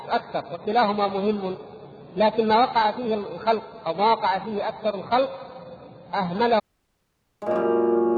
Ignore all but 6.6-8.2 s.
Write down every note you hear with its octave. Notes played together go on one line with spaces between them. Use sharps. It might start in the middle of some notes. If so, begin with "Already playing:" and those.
F#2 A#2 G3 G#3